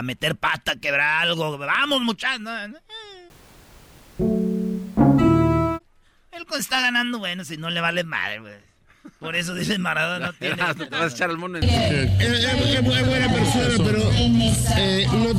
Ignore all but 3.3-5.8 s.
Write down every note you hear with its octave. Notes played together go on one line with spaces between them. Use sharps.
F#3 A3
C#2 G#3 A#3 C4 C#4
D#2 A#2 E4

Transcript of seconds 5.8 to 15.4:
Él está ganando, bueno, si no le vale madre, güey. Por eso dice Maradona no tiene. te vas a echar al mundo en... es, es, es, buena persona, pero eh, no